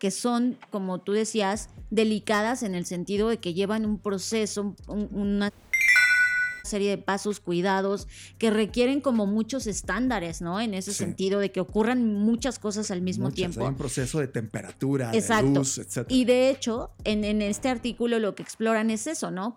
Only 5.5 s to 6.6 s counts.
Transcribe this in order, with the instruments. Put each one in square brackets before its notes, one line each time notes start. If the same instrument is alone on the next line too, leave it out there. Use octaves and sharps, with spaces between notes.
[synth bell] C7
D7
B6
F#6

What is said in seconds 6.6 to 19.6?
serie de pasos, cuidados, que requieren como muchos estándares, ¿no? En ese sentido de que ocurran muchas cosas al mismo tiempo. Hay un proceso de temperatura, de luz, etc. Y de hecho, en, en este artículo lo que exploran es eso, ¿no?